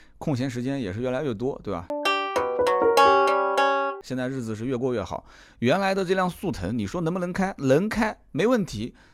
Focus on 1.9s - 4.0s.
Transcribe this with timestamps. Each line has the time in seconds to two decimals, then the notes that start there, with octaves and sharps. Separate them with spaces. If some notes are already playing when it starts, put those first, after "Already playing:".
Already playing: D4
2.05 G4
2.36 B2 B4
2.59 B4
2.67 F#3
2.82 A#4
2.97 C#4
3.05 G4
3.27 G3
3.57 C#4